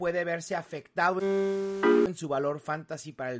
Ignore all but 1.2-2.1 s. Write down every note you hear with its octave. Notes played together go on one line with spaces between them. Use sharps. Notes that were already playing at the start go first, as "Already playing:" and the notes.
Already playing: G3
A#3 D4 F4 G#4